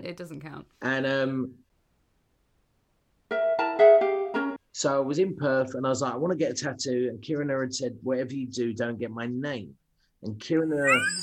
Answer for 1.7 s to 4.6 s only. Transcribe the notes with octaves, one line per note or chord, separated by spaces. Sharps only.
A#4 E5
E4 A#4 A5 A#5
G#4 E5 F#5
G4 F5
C#4 A#4 A#5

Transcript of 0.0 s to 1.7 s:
It doesn't count. And um,